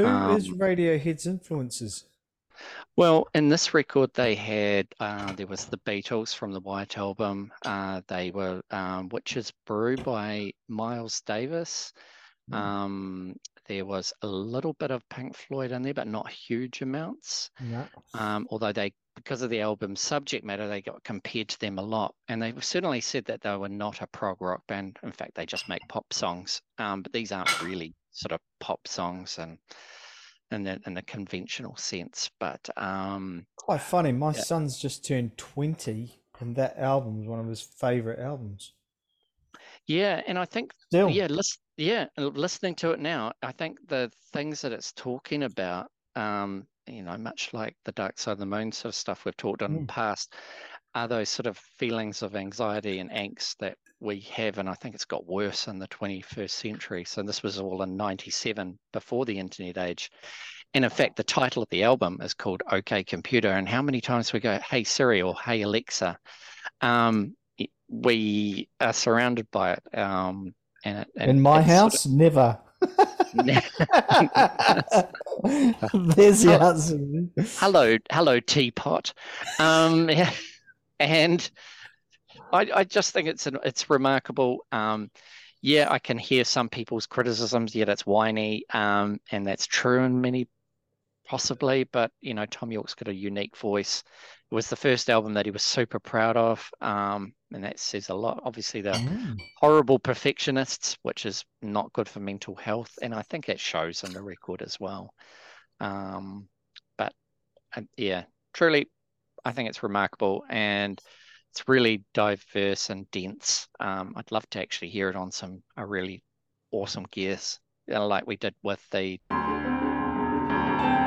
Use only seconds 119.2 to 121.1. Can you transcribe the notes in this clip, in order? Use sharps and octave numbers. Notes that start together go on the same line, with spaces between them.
D2 C6
D3
C4
D3
E1
E1
D3
D2
D2
A5
C4 G5